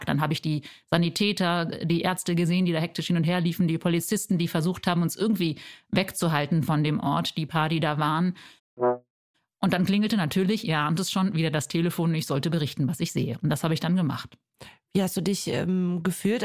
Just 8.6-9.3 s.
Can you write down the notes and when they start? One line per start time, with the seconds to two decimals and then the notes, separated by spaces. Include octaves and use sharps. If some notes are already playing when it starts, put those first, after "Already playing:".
8.78 B2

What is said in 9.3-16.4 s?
Und dann klingelte natürlich, ihr ahnt es schon, wieder das Telefon, ich sollte berichten, was ich sehe. Und das habe ich dann gemacht. Wie hast du dich ähm, gefühlt?